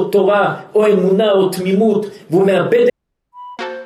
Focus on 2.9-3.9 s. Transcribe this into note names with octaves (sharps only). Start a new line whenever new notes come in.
B5
A#3 F#4 A4 C5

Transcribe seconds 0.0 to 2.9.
תורה או אמונה או תמימות, והוא מאבד